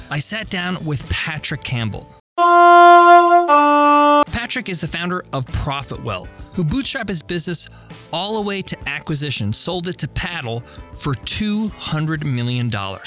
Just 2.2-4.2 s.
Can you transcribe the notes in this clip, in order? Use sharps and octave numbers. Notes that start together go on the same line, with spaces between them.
F4
D4